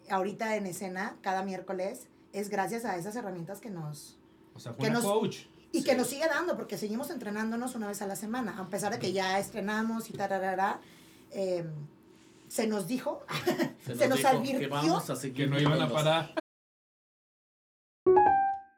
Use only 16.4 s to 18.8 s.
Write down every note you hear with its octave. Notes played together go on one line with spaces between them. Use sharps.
F#4
G#5
G5